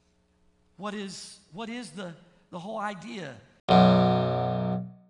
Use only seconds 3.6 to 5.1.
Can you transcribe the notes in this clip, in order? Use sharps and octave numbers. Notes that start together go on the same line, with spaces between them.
B1 F#2